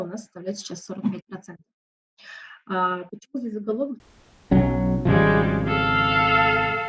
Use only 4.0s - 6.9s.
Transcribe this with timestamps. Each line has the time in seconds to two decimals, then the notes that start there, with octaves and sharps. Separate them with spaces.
4.51 B1 F#3 C#4
5.05 G#1 C#3 F3 G3 G#3
5.67 A4 F5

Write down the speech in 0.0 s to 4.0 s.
у нас составляет сейчас 45%. А, почему здесь заголовок